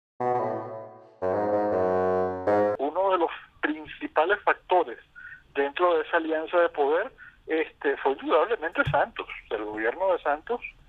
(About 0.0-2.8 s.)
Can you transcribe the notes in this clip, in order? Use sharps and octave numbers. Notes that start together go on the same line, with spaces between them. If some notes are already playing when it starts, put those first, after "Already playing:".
B2
B2
A2
F#2
G#2
G#2
F#2
G#2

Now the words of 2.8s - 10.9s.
uno de los principales factores dentro de esa alianza de poder, este, fue indudablemente Santos. El gobierno de Santos